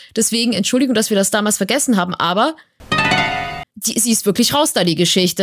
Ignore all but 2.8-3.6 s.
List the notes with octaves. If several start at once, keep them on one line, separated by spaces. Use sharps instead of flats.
D#5
A5
B4
F#5
F5